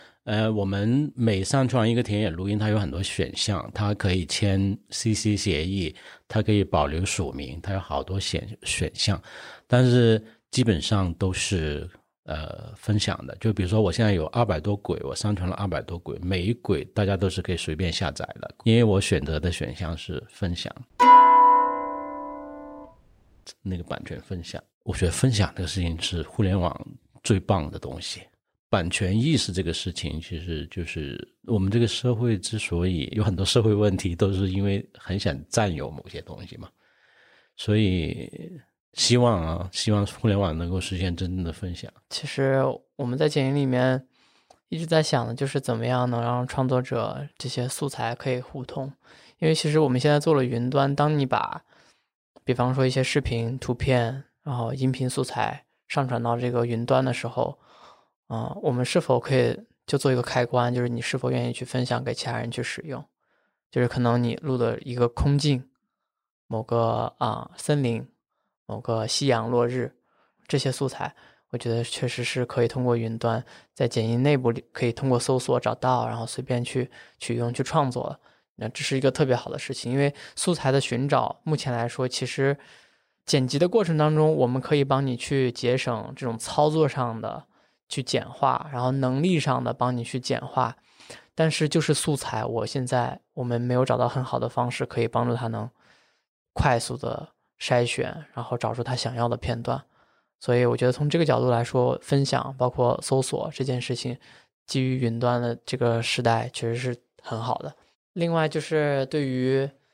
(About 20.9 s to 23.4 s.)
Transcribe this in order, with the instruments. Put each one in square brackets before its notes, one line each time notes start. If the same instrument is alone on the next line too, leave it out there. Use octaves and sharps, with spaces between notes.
[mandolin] C4 D4 E4 B4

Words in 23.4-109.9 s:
那个版权分享。我觉得分享这个事情是互联网最棒的东西。版权意识这个事情，其实就是我们这个社会之所以有很多社会问题，都是因为很想占有某些东西嘛。所以希望啊，希望互联网能够实现真正的分享。其实我们在剪映里面。一直在想的就是怎么样能让创作者这些素材可以互通，因为其实我们现在做了云端，当你把，比方说一些视频、图片，然后音频素材上传到这个云端的时候，嗯，我们是否可以就做一个开关，就是你是否愿意去分享给其他人去使用？就是可能你录的一个空镜，某个啊森林，某个夕阳落日这些素材。我觉得确实是可以通过云端，在剪映内部里可以通过搜索找到，然后随便去取用去创作。那这是一个特别好的事情，因为素材的寻找，目前来说，其实剪辑的过程当中，我们可以帮你去节省这种操作上的去简化，然后能力上的帮你去简化。但是就是素材，我现在我们没有找到很好的方式可以帮助他能快速的筛选，然后找出他想要的片段。所以我觉得从这个角度来说，分享包括搜索这件事情，基于云端的这个时代确实是很好的。另外就是对于